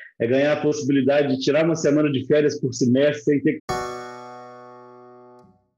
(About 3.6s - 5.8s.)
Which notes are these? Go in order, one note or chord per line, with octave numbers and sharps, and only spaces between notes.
B2 F#4 D5 C#6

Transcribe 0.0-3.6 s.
é, ganhar a possibilidade de tirar uma semana de férias por semestre sem ter que